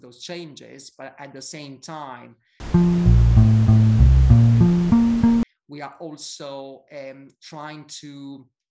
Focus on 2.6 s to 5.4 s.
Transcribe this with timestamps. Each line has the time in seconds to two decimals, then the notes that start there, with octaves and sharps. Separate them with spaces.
2.74 F3
3.06 A#1
3.37 A2
3.68 A2
3.99 C2
4.30 A#2
4.61 F3
4.92 A#3
5.23 A#3